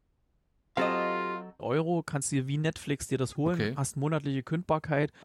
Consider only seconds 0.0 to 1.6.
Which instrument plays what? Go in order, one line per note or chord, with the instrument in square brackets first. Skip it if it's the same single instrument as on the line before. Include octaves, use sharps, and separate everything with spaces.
[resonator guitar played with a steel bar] F#3 A4 D#5 [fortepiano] C4 [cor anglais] F4 [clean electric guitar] G4 F5